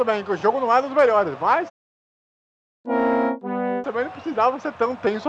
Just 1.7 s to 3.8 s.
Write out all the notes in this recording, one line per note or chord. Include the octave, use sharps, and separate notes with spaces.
A#3 C4 C#4 E4 A#4
G3 B3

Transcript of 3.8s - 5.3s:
também não precisava ser tão tenso